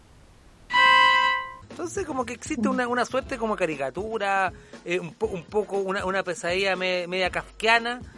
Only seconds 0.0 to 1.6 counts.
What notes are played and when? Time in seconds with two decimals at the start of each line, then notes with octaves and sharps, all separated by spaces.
0.72 C5 B5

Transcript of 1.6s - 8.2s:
Entonces como que existe una, una suerte como caricatura, eh, un, po- un poco una, una pesadilla me- media kafkiana